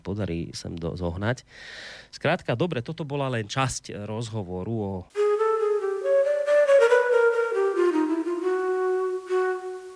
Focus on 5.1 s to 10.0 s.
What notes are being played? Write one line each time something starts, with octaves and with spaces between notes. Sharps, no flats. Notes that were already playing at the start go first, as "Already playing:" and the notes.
G#4
A4
G#4
G4
C#5
D5
D5
C#5
A#4
B4
A#4
A#4
G4
F4
D#4
E4
F4
F#4
F#4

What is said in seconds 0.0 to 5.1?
podarí sem do, zohnať. Skrátka, dobre, toto bola len časť rozhovoru o,